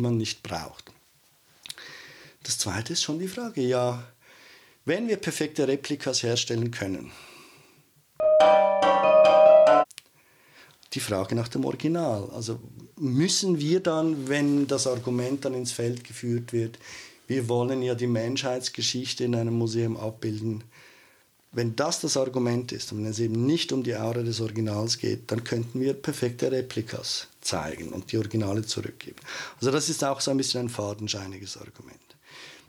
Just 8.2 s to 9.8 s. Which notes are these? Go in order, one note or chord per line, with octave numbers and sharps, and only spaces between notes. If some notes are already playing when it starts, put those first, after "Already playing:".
Already playing: D#5
G3 D5
G3 C#5
D#5
G3 D#5
E5
D3 E5